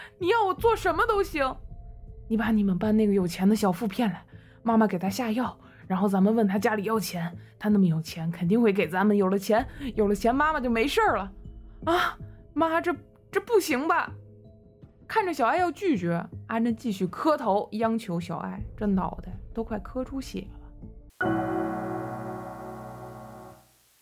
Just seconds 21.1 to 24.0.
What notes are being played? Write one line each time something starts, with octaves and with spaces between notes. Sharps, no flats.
B1 A2 F#4 F#6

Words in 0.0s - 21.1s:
你要我做什么都行。你把你们班那个有钱的小富骗来，妈妈给他下药。然后咱们问他家里要钱，他那么有钱，肯定会给咱们。有了钱，有了钱，妈妈就没事了。啊，妈，这这不行吧？看着小爱要拒绝，阿珍继续磕头央求小爱，这脑袋都快磕出血了。